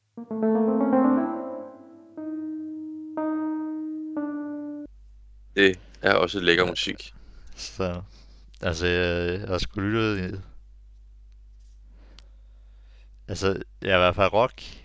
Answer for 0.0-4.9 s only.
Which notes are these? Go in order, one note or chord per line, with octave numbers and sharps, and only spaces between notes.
A#3
A3
A3
A#3
C4
C#4
C4
D4
E4
D#4
D#4
D4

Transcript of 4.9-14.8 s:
Det er også lækker musik. Så, altså, jeg, jeg har sgu lyttet... Altså, jeg i hvert fald rock,